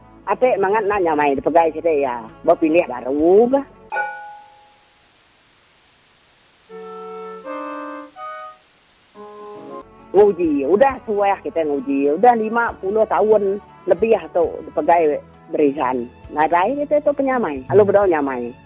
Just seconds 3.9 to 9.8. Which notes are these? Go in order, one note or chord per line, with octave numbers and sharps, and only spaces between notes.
C5 E5 G#5 A5
F#3 A4
D4 D#4 C5
D#5 F#5
G#3 G#4 B4
B4 A5 C#6
D#3 E3 G#3 C#4
C4 D#4 F4 C5